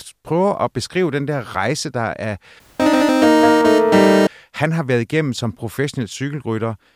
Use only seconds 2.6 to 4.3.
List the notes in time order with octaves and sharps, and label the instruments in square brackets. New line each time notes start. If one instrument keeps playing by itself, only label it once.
[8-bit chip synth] C4 [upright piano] D#4
[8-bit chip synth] D4
C4
D4
C4
[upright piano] A#3 [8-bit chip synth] D#4
[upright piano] A#3
[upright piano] A3 [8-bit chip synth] D#4
[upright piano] G3 [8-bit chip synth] D#4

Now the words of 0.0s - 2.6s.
prøve at beskrive den der rejse, der er,